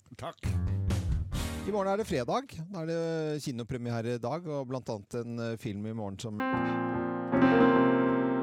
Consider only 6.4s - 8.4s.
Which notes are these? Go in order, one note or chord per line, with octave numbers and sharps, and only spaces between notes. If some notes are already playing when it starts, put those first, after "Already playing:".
Already playing: C4
A#2 F3
A#2 F3
C3 F3 C#4
C4
A#3
C4
C3 F3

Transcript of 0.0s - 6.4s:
Takk. I morgen er det fredag. Da er det kinopremiere i dag, og blant annet en eh, film i morgen som